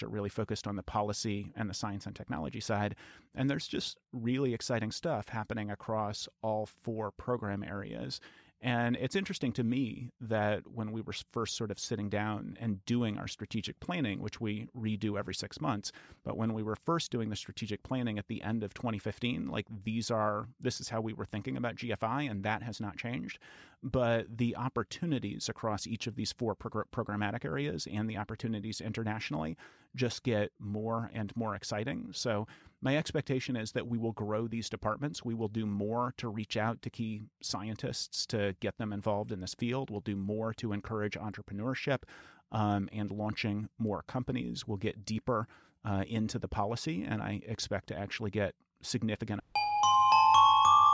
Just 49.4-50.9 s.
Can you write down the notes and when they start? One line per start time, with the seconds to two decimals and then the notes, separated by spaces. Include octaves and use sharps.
49.55 G#5
49.83 C6
50.12 A5
50.34 C#6
50.65 D6